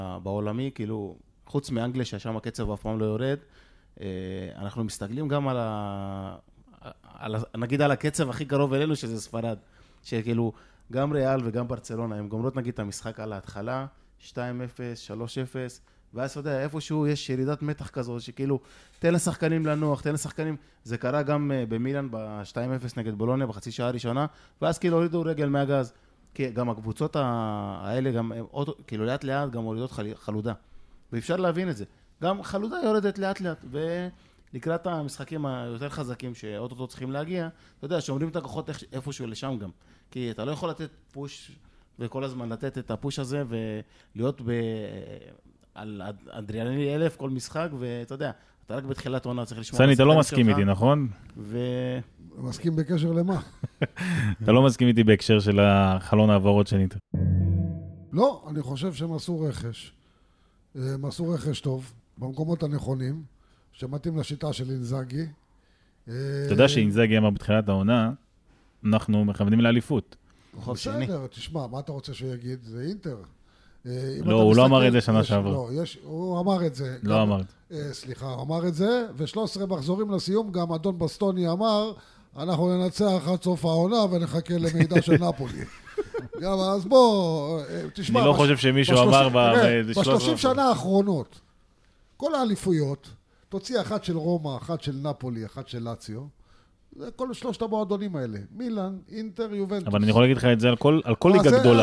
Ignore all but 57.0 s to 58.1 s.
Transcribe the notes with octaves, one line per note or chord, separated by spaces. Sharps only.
F#2 D3
E3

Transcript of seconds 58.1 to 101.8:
לא, אני חושב שהם עשו רכש. הם עשו רכש טוב, במקומות הנכונים, שמתאים לשיטה של אינזאגי. אתה יודע שאינזאגי אמר בתחילת העונה, אנחנו מכוונים לאליפות. בסדר, תשמע, מה אתה רוצה שהוא יגיד? זה אינטר. אה, לא, הוא לא אמר את זה שנה שעברה. לא, יש, הוא אמר את זה. לא אמרת. אה, סליחה, הוא אמר את זה, ו-13 מחזורים לסיום, גם אדון בסטוני אמר, אנחנו ננצח עד סוף העונה ונחכה למידע של נפולי. גם אז בוא, אה, תשמע... אני לא חושב שמישהו אמר ב- בשלושים 13. שנה האחרונות, כל האליפויות, תוציא אחת של רומא, אחת של נפולי, אחת של לאציו, זה כל שלושת המועדונים האלה. מילאן, אינטר, יובנטוס. אבל אני יכול להגיד לך את זה על כל, על כל ליגה זה- גדולה.